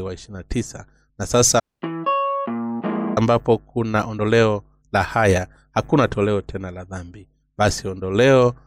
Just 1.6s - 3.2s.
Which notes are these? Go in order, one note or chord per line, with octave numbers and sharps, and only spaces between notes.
E3
C#5
A#2
F3 G#3 A#3 E4